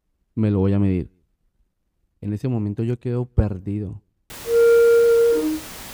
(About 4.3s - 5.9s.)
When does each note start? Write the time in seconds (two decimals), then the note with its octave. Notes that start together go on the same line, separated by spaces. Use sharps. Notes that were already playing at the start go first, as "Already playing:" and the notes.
4.46 A#4
5.34 D#4